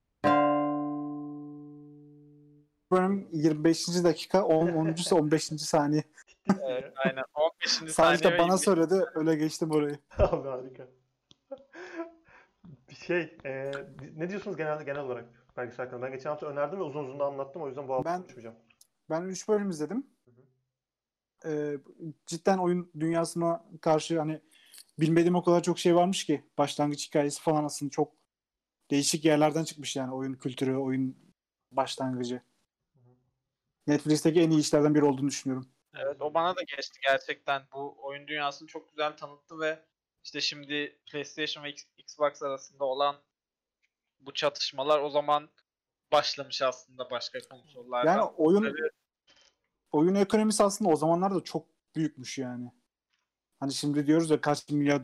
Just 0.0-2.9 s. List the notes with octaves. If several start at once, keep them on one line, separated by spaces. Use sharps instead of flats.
D3 C5 F5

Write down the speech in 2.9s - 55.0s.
bölüm 25. dakika 10. 10. 15. saniye. aynen 15. saniye. Sadece bana söyledi öyle geçtim orayı. Abi harika. Bir şey e, ne diyorsunuz genel genel olarak belgesel hakkında? Ben geçen hafta önerdim ve uzun uzun da anlattım o yüzden bu hafta ben, konuşmayacağım. Ben 3 bölüm izledim. E, cidden oyun dünyasına karşı hani bilmediğim o kadar çok şey varmış ki başlangıç hikayesi falan aslında çok değişik yerlerden çıkmış yani oyun kültürü, oyun başlangıcı. Netflix'teki en iyi işlerden biri olduğunu düşünüyorum. Evet o bana da geçti gerçekten. Bu oyun dünyasını çok güzel tanıttı ve işte şimdi PlayStation ve Xbox arasında olan bu çatışmalar o zaman başlamış aslında başka konsollardan. Yani oyun Tabii. oyun ekonomisi aslında o zamanlar da çok büyükmüş yani. Hani şimdi diyoruz ya kaç milyar